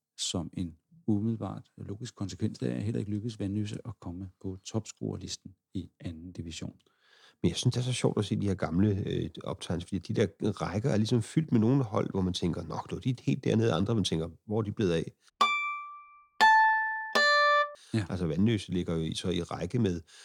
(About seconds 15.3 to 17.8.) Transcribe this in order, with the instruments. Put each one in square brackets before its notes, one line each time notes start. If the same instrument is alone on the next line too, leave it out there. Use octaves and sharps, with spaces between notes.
[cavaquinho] D6
A5
D5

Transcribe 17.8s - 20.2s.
Ja. Altså Vandløse ligger jo i, så i række med